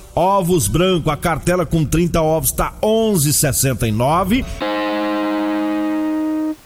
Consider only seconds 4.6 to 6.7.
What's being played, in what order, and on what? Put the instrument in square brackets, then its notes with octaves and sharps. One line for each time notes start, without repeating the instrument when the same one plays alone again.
[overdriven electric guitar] D#4 C5